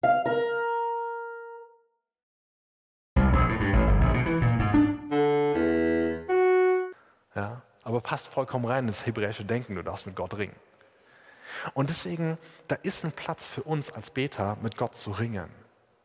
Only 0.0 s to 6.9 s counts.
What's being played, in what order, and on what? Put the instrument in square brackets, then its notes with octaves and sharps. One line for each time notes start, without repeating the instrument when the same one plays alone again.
[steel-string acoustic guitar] F5
A#4
[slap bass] C2
A#1
A2
G2
A1
G1
A#1
B2
E3
A#2
G#2
D4
[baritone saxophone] D3
E2
F#4